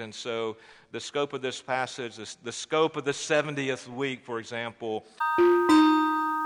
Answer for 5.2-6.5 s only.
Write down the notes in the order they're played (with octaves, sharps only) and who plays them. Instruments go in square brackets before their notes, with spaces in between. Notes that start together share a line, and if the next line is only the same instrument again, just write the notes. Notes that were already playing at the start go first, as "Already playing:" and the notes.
Already playing: [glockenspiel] A#5 D#6 G6
[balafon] F4
[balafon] D#4 [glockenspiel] A#5 D#6 G6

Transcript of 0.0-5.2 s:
And so, the scope of this passage, the scope of the 70th week, for example,